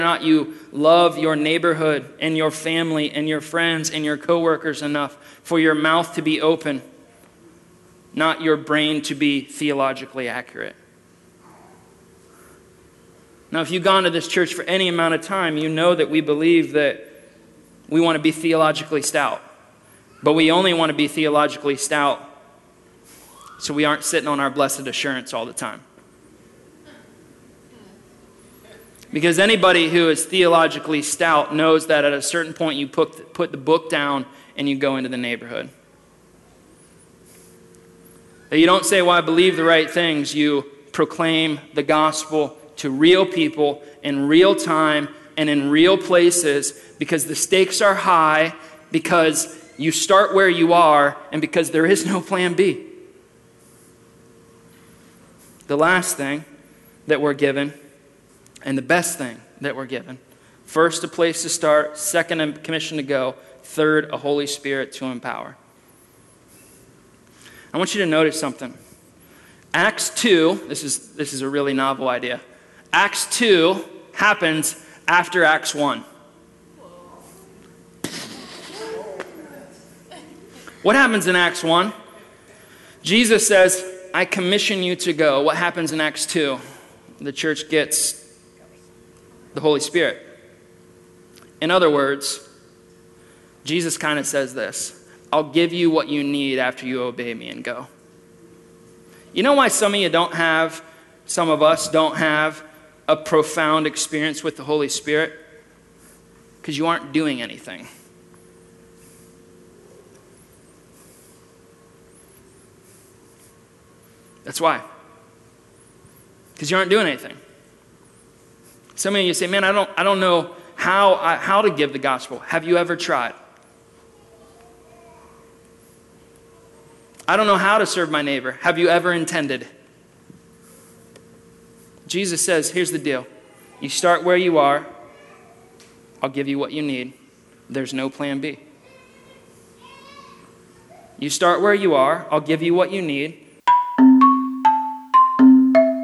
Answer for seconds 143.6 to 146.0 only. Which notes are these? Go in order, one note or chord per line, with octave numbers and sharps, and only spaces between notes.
B5
C4
C#6
A5
C6
C4
E5